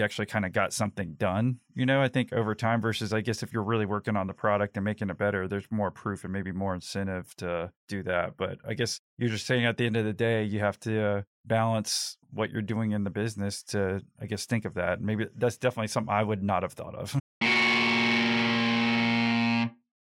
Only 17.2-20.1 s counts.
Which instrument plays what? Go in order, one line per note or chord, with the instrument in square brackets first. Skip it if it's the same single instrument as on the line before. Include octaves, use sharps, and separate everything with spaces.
[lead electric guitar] A#2 F#4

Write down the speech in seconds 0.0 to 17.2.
actually kind of got something done. You know, I think over time versus I guess if you're really working on the product and making it better, there's more proof and maybe more incentive to do that. But I guess you're just saying at the end of the day, you have to uh, balance what you're doing in the business to, I guess, think of that. Maybe that's definitely something I would not have thought of.